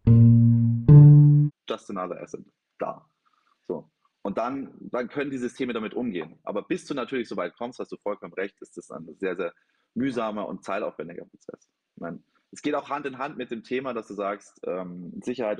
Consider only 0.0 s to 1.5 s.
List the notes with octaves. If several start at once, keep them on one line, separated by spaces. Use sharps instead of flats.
A#2
D3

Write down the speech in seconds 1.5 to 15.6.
just another asset dar. So. Und dann, dann können die Systeme damit umgehen. Aber bis du natürlich so weit kommst, hast du vollkommen recht, ist das ein sehr, sehr mühsamer und zeitaufwendiger Prozess. Meine, es geht auch Hand in Hand mit dem Thema, dass du sagst, ähm, Sicherheit